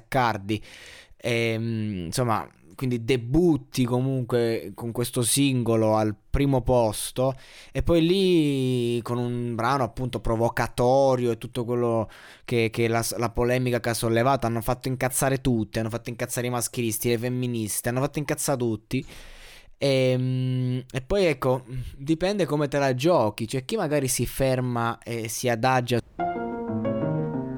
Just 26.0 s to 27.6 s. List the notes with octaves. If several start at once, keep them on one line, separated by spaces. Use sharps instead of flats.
F3 F5
A#3
A#3
A2
C3 C#5
D#3
A#3
C3